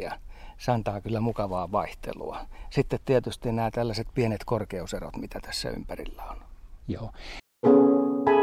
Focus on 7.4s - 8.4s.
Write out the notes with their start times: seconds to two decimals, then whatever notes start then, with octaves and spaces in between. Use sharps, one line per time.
7.63 B3 C#4 G#4 A4 B4
8.27 G#4 A4 E5 G#5 A5 B5